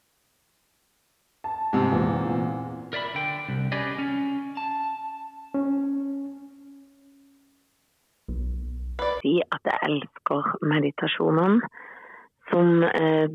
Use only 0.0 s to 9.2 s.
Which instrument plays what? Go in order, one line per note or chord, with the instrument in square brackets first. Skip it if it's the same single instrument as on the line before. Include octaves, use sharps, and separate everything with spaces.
[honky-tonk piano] A5
[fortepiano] G#2 C3
[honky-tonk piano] E2 A#2
[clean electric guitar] A#4 D5 E5 B5
D3 G5
C2
C#4 G4 G#4 B4 D5 D#5
C#4
[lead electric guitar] A5
[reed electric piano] C#4
[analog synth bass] B1
[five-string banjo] B4 D5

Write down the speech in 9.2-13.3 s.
si at jeg elsker meditasjonene som eh,